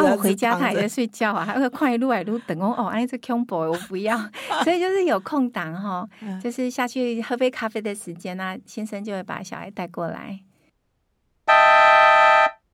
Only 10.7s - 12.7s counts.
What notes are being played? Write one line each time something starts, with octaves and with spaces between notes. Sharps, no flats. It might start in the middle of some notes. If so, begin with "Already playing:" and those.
D#5 E5 G5 A5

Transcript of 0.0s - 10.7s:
啊，我回家他也在睡觉啊！他会快路来路等我哦！哎，这 combo 我不要，所以就是有空档哈，就是下去喝杯咖啡的时间啊，先生就会把小孩带过来。